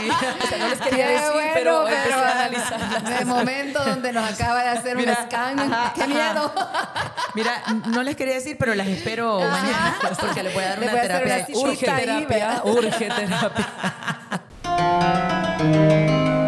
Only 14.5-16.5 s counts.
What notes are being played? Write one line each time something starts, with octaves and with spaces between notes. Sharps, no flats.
F4
F3
F#3
E5
E4
E4
D#3
G3
G#3
C4
F#5